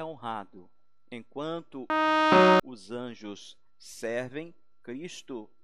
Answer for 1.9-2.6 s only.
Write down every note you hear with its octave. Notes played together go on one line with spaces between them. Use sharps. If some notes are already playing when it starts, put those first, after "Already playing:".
Already playing: D#4
F#3